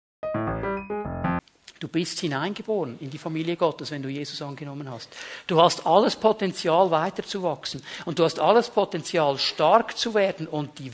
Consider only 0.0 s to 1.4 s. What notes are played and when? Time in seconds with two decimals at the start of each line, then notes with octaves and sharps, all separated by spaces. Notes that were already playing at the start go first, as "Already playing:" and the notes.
0.23 D#5
0.34 A2
0.47 A1
0.63 G3
0.77 D#7
0.90 G#3
1.05 F1
1.24 F2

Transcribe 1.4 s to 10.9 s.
Du bist hineingeboren in die Familie Gottes, wenn du Jesus angenommen hast. Du hast alles Potenzial weiterzuwachsen und du hast alles Potenzial stark zu werden und die